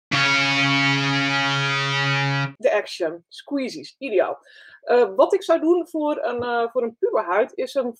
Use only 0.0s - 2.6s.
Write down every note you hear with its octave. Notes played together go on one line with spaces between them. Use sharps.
C#3 C#5